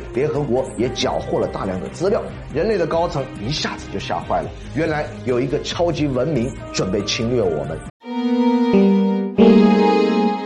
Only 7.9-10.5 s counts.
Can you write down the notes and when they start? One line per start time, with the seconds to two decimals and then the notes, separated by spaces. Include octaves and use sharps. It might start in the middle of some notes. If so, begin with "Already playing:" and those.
8.05 A#3 B3 A#4
8.73 G3
9.38 G3 A3 A#3 C4 D#4 G#4